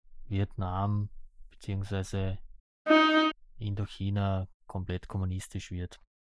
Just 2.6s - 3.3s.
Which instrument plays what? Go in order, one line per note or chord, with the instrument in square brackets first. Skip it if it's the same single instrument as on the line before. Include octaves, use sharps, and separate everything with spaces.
[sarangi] D#4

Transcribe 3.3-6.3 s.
Indochina komplett kommunistisch wird.